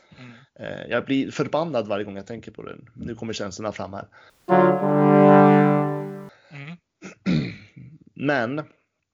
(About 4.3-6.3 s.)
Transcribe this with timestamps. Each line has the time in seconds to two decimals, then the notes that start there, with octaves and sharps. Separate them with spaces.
4.49 D3 F#3 F4
4.83 D3 G3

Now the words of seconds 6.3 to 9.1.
Mm. Men